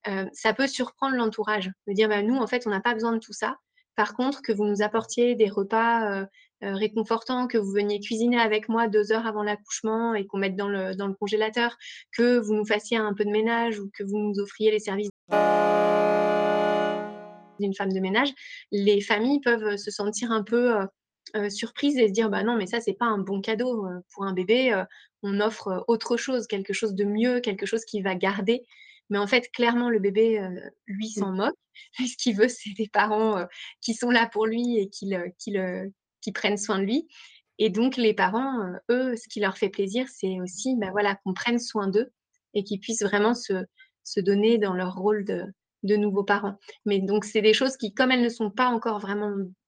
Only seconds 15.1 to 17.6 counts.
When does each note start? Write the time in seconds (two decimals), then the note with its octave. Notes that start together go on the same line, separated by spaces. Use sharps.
15.31 F3 G#3 D4